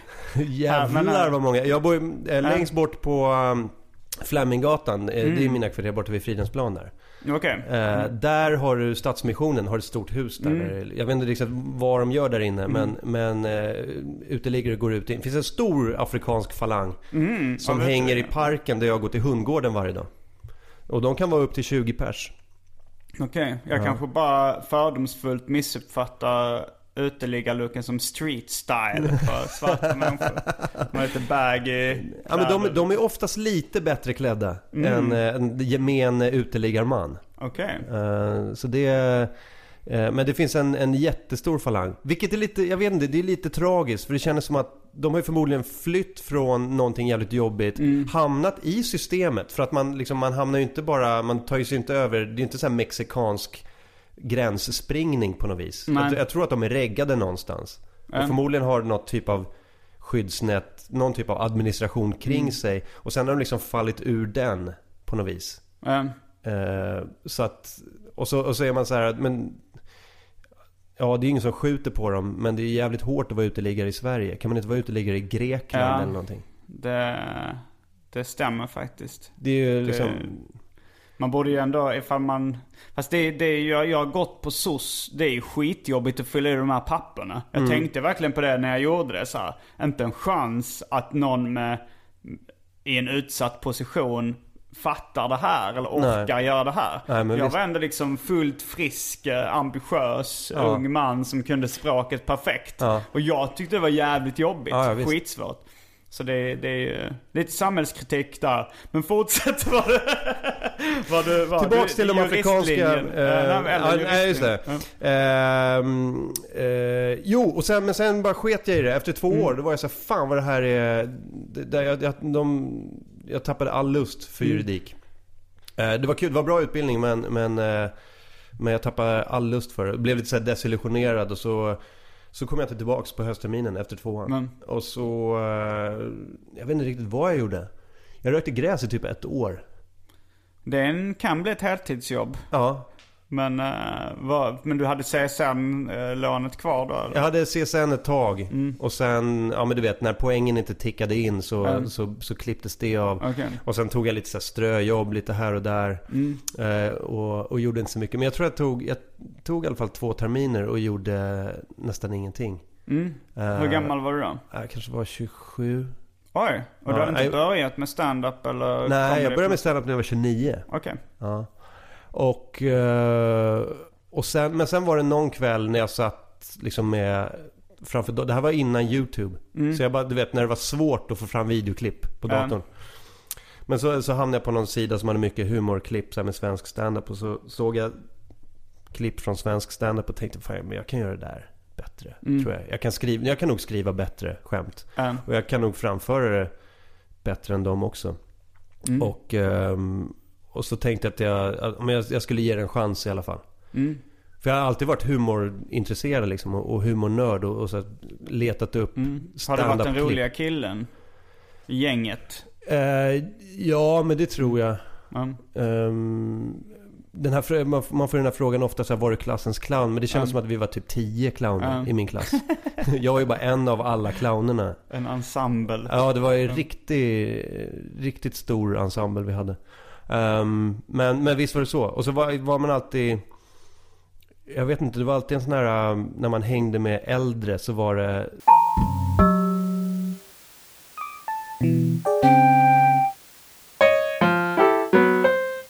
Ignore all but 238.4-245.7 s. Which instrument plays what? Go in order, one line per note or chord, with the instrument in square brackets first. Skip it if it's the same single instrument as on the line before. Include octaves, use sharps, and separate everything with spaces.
[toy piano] A5 A#5 C6
[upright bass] F#2 C3
[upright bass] F#3 [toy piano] G4 D#5 E6
[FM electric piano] D6 D#6
A5
B2 E3
G#4 D5 G5
[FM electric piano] C#3 C4 [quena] G5
[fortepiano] C#5 D#5
F3
E4 G4 A4
F#3 B3
C5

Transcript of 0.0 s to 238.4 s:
Jävlar men, vad många. Jag bor eh, längst bort på um, Fleminggatan. Mm. Det är mina kvarter borta vid Fridhemsplan där. Okej. Eh, där har du Stadsmissionen, har ett stort hus där. Mm. Jag vet inte riktigt vad de gör där inne men, men uh, uteliggare går ut in. Det finns en stor afrikansk falang Mm. som Ja, hänger i parken där jag går till hundgården varje dag. Och de kan vara upp till 20 pers. Okej, jag kanske bara fördomsfullt missuppfattar uteliggarlooken som street style för svarta människor. De har lite baggy Ja, men de, kläder. de är oftast lite bättre klädda än eh, en gemen uteliggarman. Okej. Eh, så det... eh, men det finns en, en jättestor falang. Vilket är lite, jag vet inte, det är lite tragiskt. För det känns som att de har ju förmodligen flytt från någonting jävligt jobbigt. Hamnat i systemet. För att man liksom, man hamnar ju inte bara, man tar ju sig inte över, det är inte så här mexikansk gränsspringning på något vis. Jag, jag tror att de är reggade någonstans. Och Mm. förmodligen har något typ av skyddsnät, någon typ av administration kring Mm. sig. Och sen har de liksom fallit ur den på något vis. Eh, Eh, så att, och så, och så är man så här, att, men... Ja, det är ingen som skjuter på dem, men det är jävligt hårt att vara uteliggare i Sverige. Kan man inte vara uteliggare i Grekland Ja. eller någonting? det, det stämmer faktiskt. Det är ju liksom... Man borde ju ändå, ifall man... Fast det, det jag, jag har gått på SOS. Det är ju skitjobbigt att fylla i de här papperna. Jag tänkte verkligen på det när jag gjorde det så här. Inte en chans att någon med, i en utsatt position fattar det här eller orkar göra det här. Nej, jag visst. var ändå liksom fullt frisk, eh, ambitiös, Ja. ung man som kunde språket perfekt. Ja. Och jag tyckte det var jävligt jobbigt. Ja, ja, visst. Skitsvårt. Så det, det är lite samhällskritik där. Men fortsätt vad du... vad du vad Tillbaks du, till de afrikanska... eh, Eh, nej, nej, just det. Ja. Ehm, eh, jo, och sen, men sen bara sket jag i det. Efter två Mm. år, då var jag så här, fan vad det här är... Det, där jag, jag, de, jag tappade all lust för Mm. juridik. Eh, det var kul, det var bra utbildning men, men, eh, men jag tappade all lust för det. Blev lite så här desillusionerad och så, så kom jag inte tillbaks på höstterminen efter tvåan. Men, Och så... eh, jag vet inte riktigt vad jag gjorde. Jag rökte gräs i typ ett år. det kan bli ett heltidsjobb. Ja, Men, eh, vad, men du hade CSN-lånet kvar då? Eller? Jag hade CSN ett tag Mm. och sen, ja men du vet när poängen inte tickade in så, Mm. så, så klipptes det av. Okej. Och sen tog jag lite så här ströjobb lite här och där. Mm. Eh, och, och gjorde inte så mycket. Men jag tror jag tog, jag tog i alla fall två terminer och gjorde nästan ingenting. Mm. Eh, Hur gammal var du då? Jag kanske var 27. Oj, och du Ja, hade inte nej. börjat med stand-up eller? Nej, jag började med stand-up när jag var 29. Okej. Ja. Och, eh, och sen, men sen var det någon kväll när jag satt liksom med framför Det här var innan YouTube. Mm. Så jag bara, du vet när det var svårt att få fram videoklipp på datorn. Men så, så hamnade jag på någon sida som hade mycket humorklipp så här med svensk standup. Och så såg jag klipp från svensk standup och tänkte fan men jag kan göra det där bättre. Mm. Tror jag. Jag, kan skriva, jag kan nog skriva bättre skämt. Och jag kan nog framföra det bättre än dem också. Mm. Och, ehm, och så tänkte jag att jag, att- men jag, jag skulle ge det en chans i alla fall. Mm. För jag har alltid varit humorintresserad liksom och, humornörd och, och så letat upp Mm. Har du varit den roliga killen? Gänget? Eh, ja, men det tror jag. Ja. Ehm, den här, man, man får den här frågan ofta så här, var du klassens clown? Men det känns Ja. som att vi var typ tio clowner Ja. i min klass. jag var ju bara en av alla clownerna. En ensemble? Ja, det var ju riktigt, riktigt stor ensemble vi hade. Ehm, men, men visst var det så. Och så var, var man alltid... Jag vet inte, det var alltid en sån här... um, När man hängde med äldre så var det...